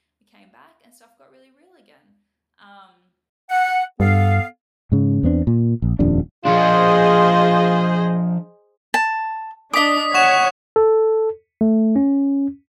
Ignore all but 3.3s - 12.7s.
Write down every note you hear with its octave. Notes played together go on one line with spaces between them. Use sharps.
F#5
G2 B3 A4 F5
G#2 C#3
E2 B3 C4 D4
A#2
A#1
D#1 F2 G3 D4
F3 D4 F4 G#4 C5 D#5
A5
D4 D#5 D6 D#6 B6
C#5 F#5 C#6 E7
A4
A3
C#4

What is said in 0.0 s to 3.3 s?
We came back and stuff got really real again. Um,